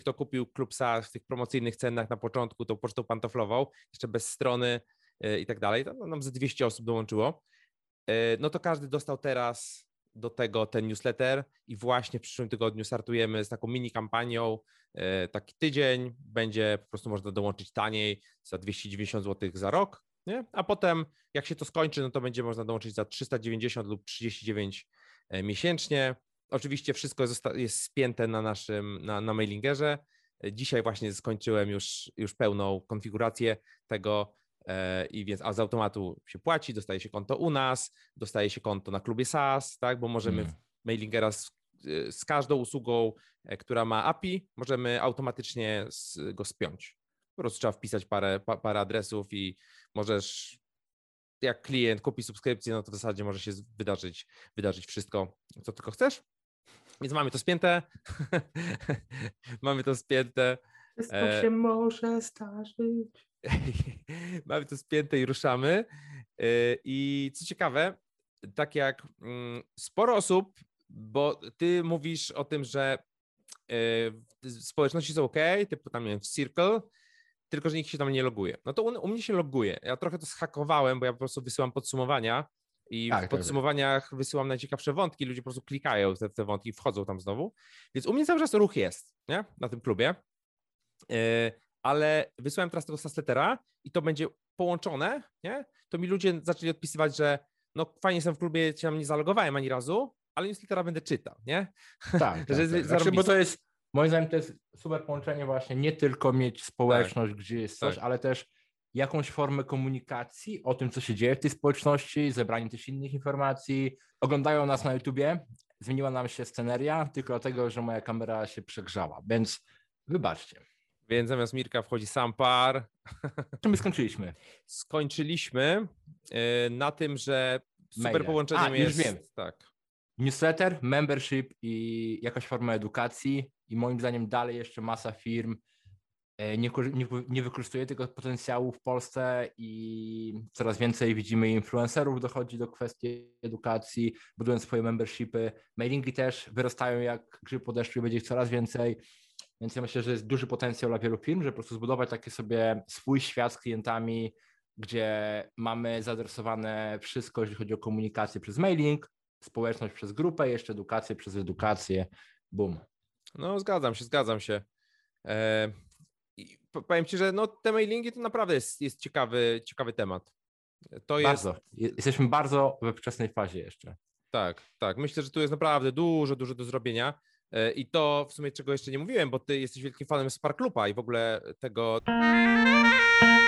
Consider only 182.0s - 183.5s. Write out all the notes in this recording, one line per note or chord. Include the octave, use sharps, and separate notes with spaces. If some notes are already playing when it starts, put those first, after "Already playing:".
A#3
D#4
F4
G4
A4
C5
D5
A#4
C5
A#4
A#3